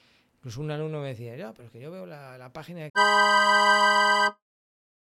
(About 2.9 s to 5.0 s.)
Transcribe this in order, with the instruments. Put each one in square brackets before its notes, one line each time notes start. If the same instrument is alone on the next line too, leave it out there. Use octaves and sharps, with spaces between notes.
[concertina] G#3 G#4 [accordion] B5 G6